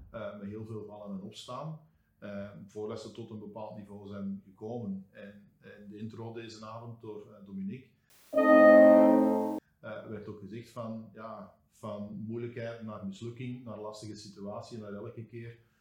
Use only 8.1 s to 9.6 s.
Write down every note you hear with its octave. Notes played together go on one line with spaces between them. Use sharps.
A2 A3 C4 D#4 D#5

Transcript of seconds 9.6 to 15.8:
werd ook gezegd van, ja, van moeilijkheid naar mislukking, naar lastige situatie, naar elke keer